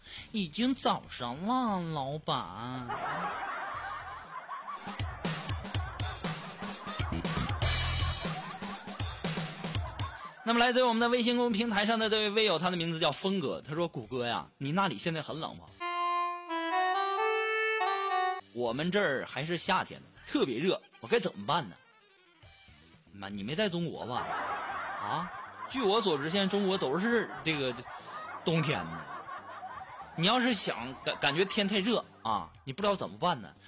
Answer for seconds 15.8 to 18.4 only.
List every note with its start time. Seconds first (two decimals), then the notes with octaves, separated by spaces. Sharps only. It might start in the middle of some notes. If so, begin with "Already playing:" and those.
Already playing: F4
16.49 E4
16.71 F#4
16.95 G4
17.18 A4
17.80 F#4
17.86 G4
18.09 F#4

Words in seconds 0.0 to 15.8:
已经早上了，老板。那么来自于我们的微信公众平台上的这位微友，他的名字叫峰哥，他说：“谷歌呀，你那里现在很冷吗？